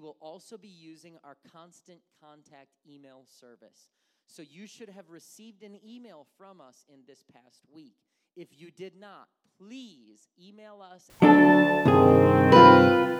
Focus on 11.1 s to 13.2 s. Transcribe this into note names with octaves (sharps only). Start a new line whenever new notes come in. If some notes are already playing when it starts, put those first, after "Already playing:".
D2 F#3 D4 A4 A5
C2 G2 D#3 C4 G#4
F4 B4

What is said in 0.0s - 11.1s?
will also be using our constant contact email service. So you should have received an email from us in this past week. If you did not, please email us